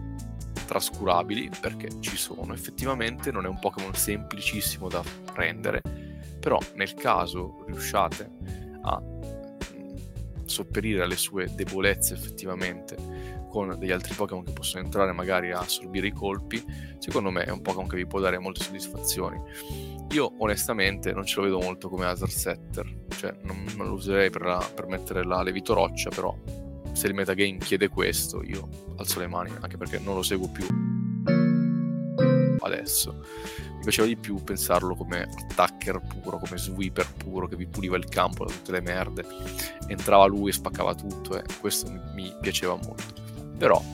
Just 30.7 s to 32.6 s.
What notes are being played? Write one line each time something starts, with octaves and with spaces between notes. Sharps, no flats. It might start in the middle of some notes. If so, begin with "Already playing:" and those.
Already playing: B2 F#3 A3
D3 F3 A#3 C#5
C#3 E3 G#3 B3 C5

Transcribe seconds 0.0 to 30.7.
trascurabili, perché ci sono effettivamente, non è un Pokémon semplicissimo da prendere, però nel caso riusciate a sopperire alle sue debolezze effettivamente con degli altri Pokémon che possono entrare magari a assorbire i colpi, secondo me è un Pokémon che vi può dare molte soddisfazioni. Io onestamente non ce lo vedo molto come Hazard Setter, cioè non, non lo userei per, la, per mettere la Levito Roccia, però se il metagame chiede questo, io alzo le mani, anche perché non lo seguo più